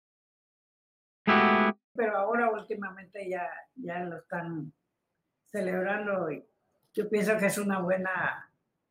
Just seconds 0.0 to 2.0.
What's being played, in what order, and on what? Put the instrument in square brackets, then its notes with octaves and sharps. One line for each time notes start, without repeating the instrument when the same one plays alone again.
[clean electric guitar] G#3 A3 B3 E4 F#4 G4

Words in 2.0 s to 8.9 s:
pero ahora últimamente ya, ya lo están celebrando y yo pienso que es una buena